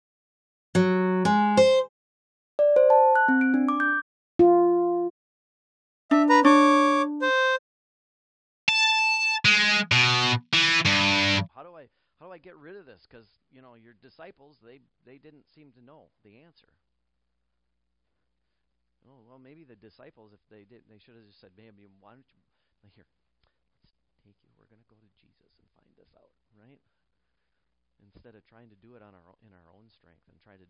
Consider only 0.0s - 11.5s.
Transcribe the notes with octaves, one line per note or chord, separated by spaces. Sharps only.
F#3
G#3
C5
D5
C5
A5
F#6
C4
D7
D4
D6
G6
F4
D4 E5
B4 A#5
D4 C#5 D6
C5
A5
G#3
B2
E3
G2